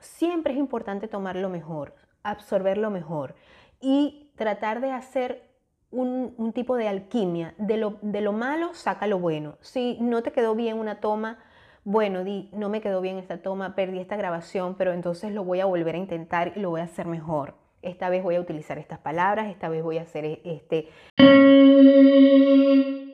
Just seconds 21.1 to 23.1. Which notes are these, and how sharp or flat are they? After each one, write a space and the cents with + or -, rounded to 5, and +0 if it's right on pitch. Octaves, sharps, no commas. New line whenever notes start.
C#4 -20